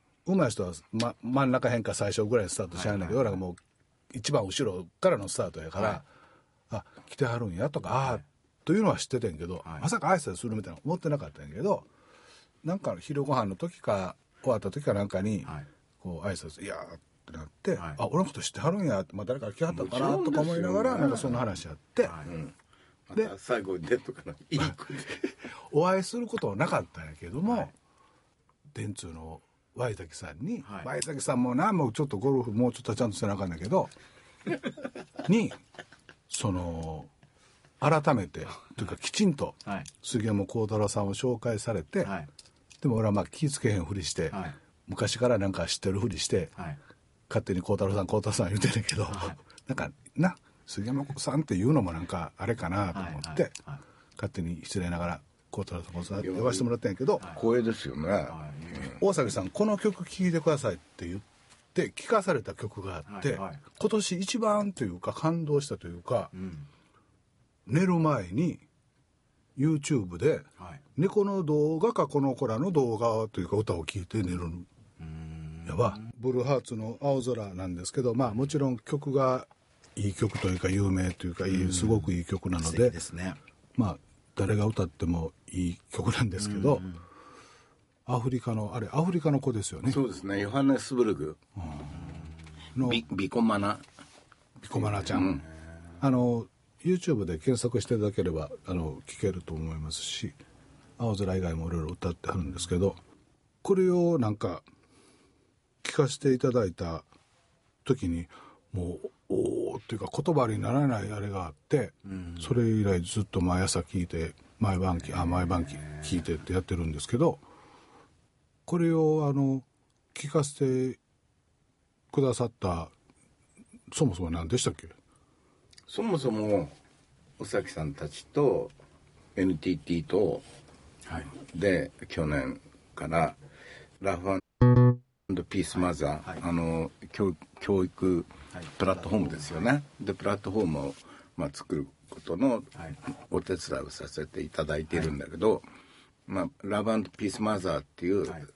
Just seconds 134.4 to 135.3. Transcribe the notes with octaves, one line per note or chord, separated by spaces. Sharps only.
B2
B2